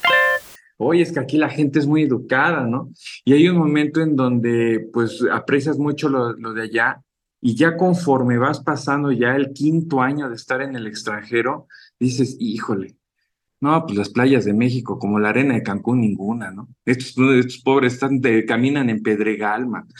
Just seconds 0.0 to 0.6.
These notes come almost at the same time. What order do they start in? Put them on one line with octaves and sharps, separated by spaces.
F5 C6 C5 D5